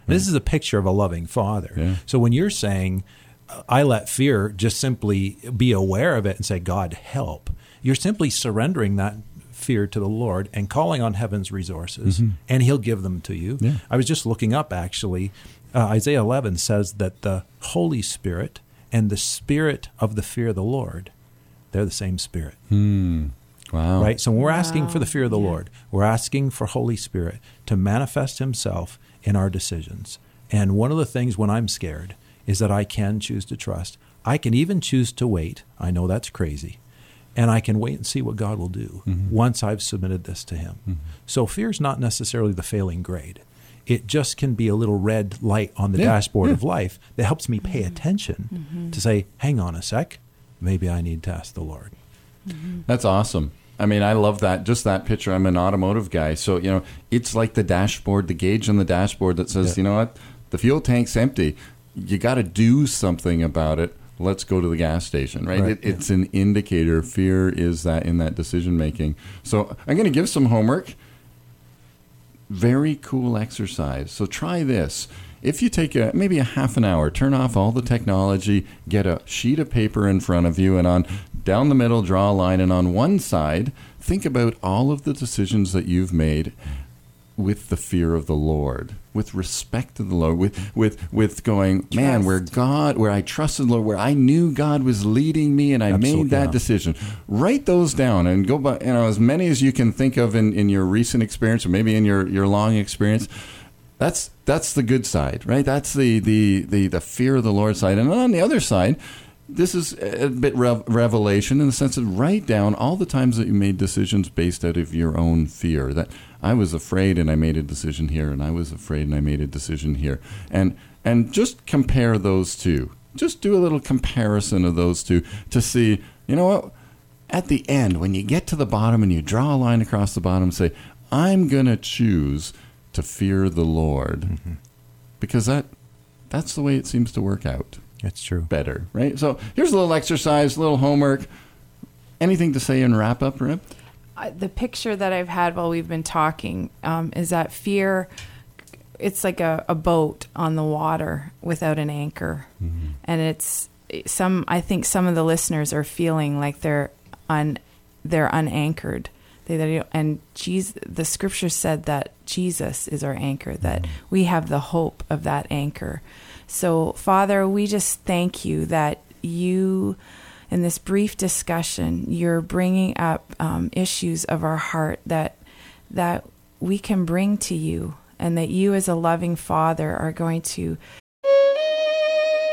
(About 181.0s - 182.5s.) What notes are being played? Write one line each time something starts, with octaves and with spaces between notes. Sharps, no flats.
C#5
D#5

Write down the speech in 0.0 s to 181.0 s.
This is a picture of a loving Father. Yeah. So when you're saying I let fear just simply be aware of it and say, God, help. You're simply surrendering that fear to the Lord and calling on heaven's resources, and He'll give them to you. Yeah. I was just looking up actually. Uh, Isaiah 11 says that the Holy Spirit and the Spirit of the fear of the Lord, they're the same Spirit. Wow. Right? So when we're asking for the fear of the Yeah. Lord, we're asking for Holy Spirit to manifest Himself in our decisions. And one of the things when I'm scared is that I can choose to trust. I can even choose to wait. I know that's crazy. And I can wait and see what God will do Mm-hmm. once I've submitted this to Him. Mm-hmm. So fear is not necessarily the failing grade. It just can be a little red light on the Yeah, dashboard yeah. of life that helps me pay mm-hmm. attention mm-hmm. to say, hang on a sec, maybe I need to ask the Lord. That's awesome. I mean, I love that. Just that picture. I'm an automotive guy, so you know, it's like the dashboard, the gauge on the dashboard that says, Yeah. you know what, the fuel tank's empty. You got to do something about it. Let's go to the gas station, right? Right, it, it's an indicator. Fear is that in that decision making. So I'm going to give some homework. Very cool exercise. So try this. If you take a, maybe a half an hour, turn off all the technology, get a sheet of paper in front of you, and on down the middle, draw a line, and on one side, think about all of the decisions that you've made with the fear of the Lord, with respect to the Lord, with mm-hmm. with with going, man, where God, where I trusted the Lord, where I knew God was leading me, and I Absolutely made that not. decision. Write those down and go by, you know, as many as you can think of in, in your recent experience, or maybe in your your long experience. That's that's the good side, right? That's the the the, the fear of the Lord side, and on the other side. This is a bit rev- revelation in the sense of write down all the times that you made decisions based out of your own fear. That I was afraid and I made a decision here, and I was afraid and I made a decision here, and and just compare those two. Just do a little comparison of those two to see, you know what? At the end, when you get to the bottom and you draw a line across the bottom, say, I'm going to choose to fear the Lord, mm-hmm. because that that's the way it seems to work out It's true. better, right? So here's a little exercise, a little homework. Anything to say in wrap up, Reb? I- the picture that I've had while we've been talking um, is that fear. It's like a, a boat on the water without an anchor, and it's some. I think some of the listeners are feeling like they're un, they're unanchored. They, they and Jesus, the scripture said that Jesus is our anchor. That we have the hope of that anchor. So, Father, we just thank you that you in this brief discussion, you're bringing up um, issues of our heart that that we can bring to you, and that you, as a loving Father, are going to